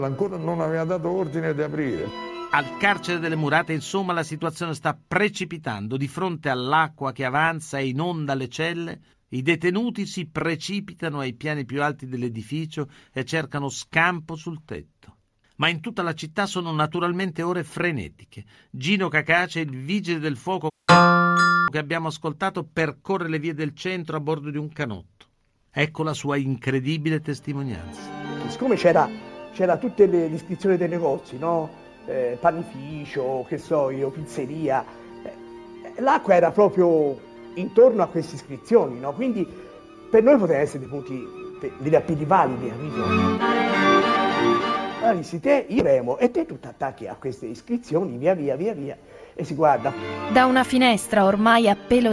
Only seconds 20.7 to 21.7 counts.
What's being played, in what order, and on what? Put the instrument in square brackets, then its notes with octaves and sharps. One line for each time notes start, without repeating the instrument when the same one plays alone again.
[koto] F3 [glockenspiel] D6 F6 A6
[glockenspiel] D6 F6 A6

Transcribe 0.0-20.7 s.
ancora non aveva dato ordine di aprire. Al carcere delle murate, insomma, la situazione sta precipitando. Di fronte all'acqua che avanza e inonda le celle, i detenuti si precipitano ai piani più alti dell'edificio e cercano scampo sul tetto. Ma in tutta la città sono naturalmente ore frenetiche. Gino Cacace, il vigile del fuoco